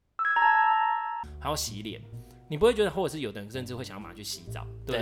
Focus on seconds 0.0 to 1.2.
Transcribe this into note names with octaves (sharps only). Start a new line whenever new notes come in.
E6
G#6
E6
A#5
A5